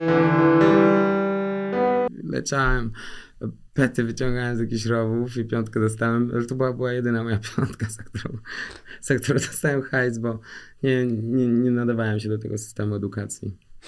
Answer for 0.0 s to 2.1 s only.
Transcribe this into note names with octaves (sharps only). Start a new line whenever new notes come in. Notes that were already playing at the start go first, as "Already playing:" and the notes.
Already playing: E3
D3
E3
E3
G3
B3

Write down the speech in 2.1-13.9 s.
leciałem, pety wyciągałem z jakichś rowów i piątkę dostałem, ale to była, była jedyna moja piątka, za którą, za którą dostałem hajs, bo nie, nie, nie nadawałem się do tego systemu edukacji.